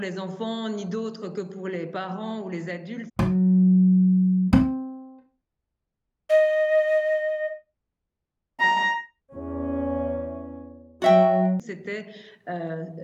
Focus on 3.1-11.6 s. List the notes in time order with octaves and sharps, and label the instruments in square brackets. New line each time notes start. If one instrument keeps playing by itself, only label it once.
[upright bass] F#3
C4
[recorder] D#5
[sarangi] A#5
[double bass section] E2 C#4
[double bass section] F#3 [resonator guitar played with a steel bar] F#4 E5 G5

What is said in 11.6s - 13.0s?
C'était euh,